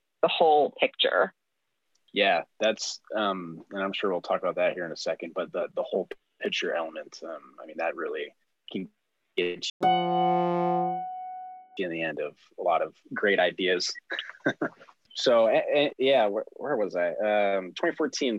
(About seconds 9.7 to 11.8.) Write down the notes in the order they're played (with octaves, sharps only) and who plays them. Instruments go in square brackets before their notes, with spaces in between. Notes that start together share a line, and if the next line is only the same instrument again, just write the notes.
[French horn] F3 [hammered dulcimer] F#5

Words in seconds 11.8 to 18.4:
you in the end of a lot of great ideas. so uh, yeah, where, where, was I? Um, 2014,